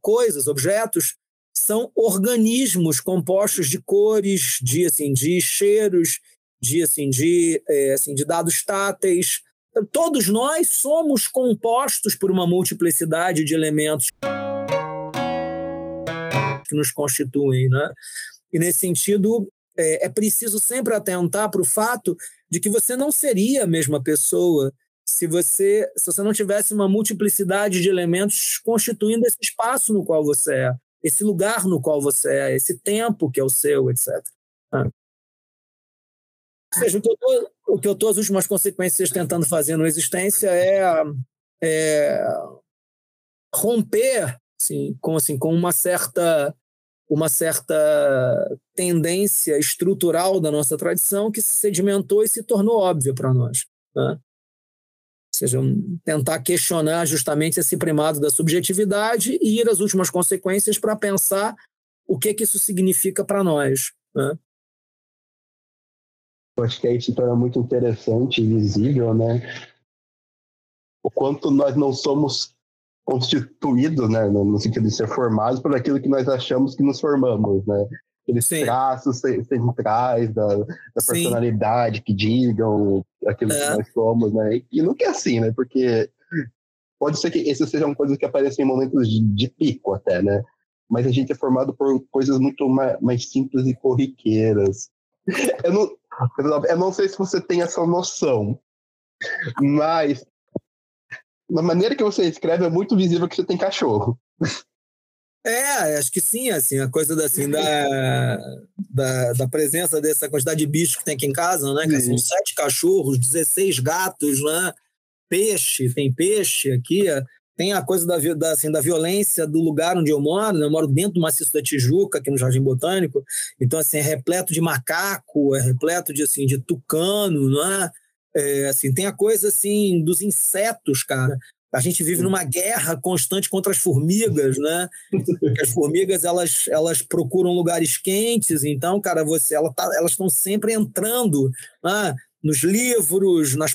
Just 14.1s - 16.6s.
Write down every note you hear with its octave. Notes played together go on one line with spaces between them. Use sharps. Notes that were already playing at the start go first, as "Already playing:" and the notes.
G#2 C#4
D#3 C#5
E2 C#4
E3
A2 C#3 G3